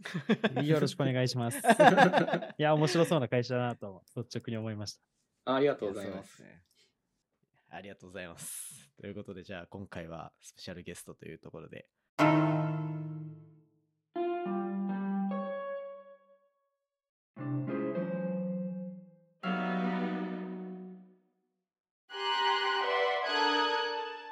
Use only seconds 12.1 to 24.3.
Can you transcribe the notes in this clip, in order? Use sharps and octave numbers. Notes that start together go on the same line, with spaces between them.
A2 D#3 F4 A4
F4
G3
G3
C#5
A2 C3 D4
G#3 C#4 E4 F4 G#4 C5
E3 F#3 C5
F#3 G3 B3 D#4 E5 F5
G4 G#5 A#5 C6 F#6
B4 D5 E5 F#5 C6
D4 A4 A#4 D#6 F#6 G#6
A5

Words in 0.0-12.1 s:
よろしくお願いします。いや、面白そうな会社だなと率直に思いました。あありがとうございま。すねありがとうございます。ということで、じゃあ今回はスペシャルゲストというところで、